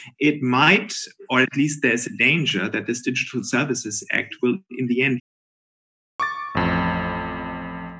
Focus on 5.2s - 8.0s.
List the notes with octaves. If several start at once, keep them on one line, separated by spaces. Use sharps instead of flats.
C#6 D6 A6
A1 F2